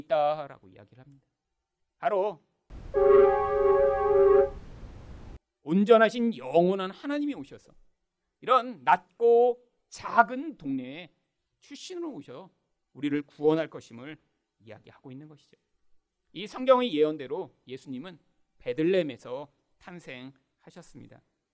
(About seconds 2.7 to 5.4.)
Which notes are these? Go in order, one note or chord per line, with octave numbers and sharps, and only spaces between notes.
G4 G#4 C#5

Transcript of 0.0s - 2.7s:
있다라고 이야기를 합니다. 바로